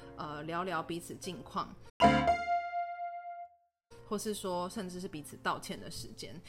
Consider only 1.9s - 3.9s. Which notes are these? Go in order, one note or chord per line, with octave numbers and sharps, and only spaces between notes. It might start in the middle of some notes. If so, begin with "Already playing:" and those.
D2 C4 F5 B5 F7
F5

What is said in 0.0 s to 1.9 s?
呃聊聊彼此近况，